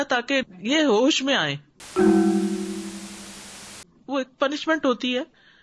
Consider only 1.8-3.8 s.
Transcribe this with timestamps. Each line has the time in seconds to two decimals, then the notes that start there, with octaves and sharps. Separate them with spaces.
1.96 G3 G#3 E4 F#4